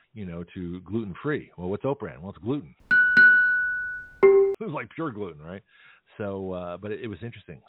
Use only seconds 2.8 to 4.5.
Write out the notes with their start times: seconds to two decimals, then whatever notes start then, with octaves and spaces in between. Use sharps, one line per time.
2.91 F#6
3.17 F#6
4.23 G4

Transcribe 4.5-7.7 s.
it's like pure gluten, right? So, uh, but it, it was interesting.